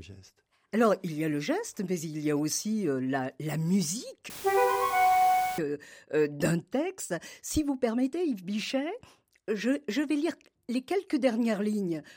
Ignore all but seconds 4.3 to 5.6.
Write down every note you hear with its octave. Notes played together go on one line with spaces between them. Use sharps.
G4
B4
C6
C#6
F#5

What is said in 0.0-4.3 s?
geste. Alors, il y a le geste, mais il y a aussi euh, la, musique